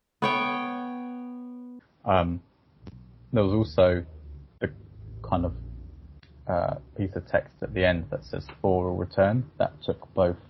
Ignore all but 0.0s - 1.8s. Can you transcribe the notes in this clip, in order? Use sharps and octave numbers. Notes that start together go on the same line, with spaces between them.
B3 C#5 G5